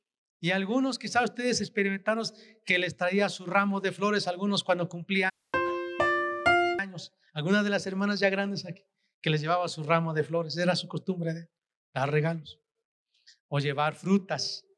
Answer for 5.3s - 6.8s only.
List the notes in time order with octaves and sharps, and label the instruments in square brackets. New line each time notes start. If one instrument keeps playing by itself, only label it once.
[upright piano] F4 [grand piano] C5
[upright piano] F4 [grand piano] D5
[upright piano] F4 [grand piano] F5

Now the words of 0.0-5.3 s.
Y algunos, quizás ustedes experimentaron que les traía su ramo de flores, algunos cuando cumplía